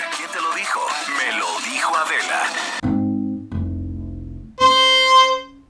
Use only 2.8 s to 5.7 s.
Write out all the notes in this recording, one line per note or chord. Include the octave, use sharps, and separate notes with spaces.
G#2 C4
F1 C2
C#4 C5 C6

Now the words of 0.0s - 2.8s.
¿Quién te lo dijo? Me lo dijo Adela.